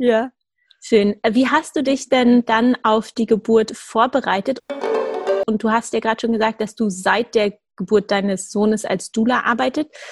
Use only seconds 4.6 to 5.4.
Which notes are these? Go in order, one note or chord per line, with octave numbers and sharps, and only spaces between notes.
C#4
D3 A4 B4
A4 C5
F#4
G4 D5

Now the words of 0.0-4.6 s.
Ja. Schön. Äh, wie hast du dich denn dann auf die Geburt vorbereitet?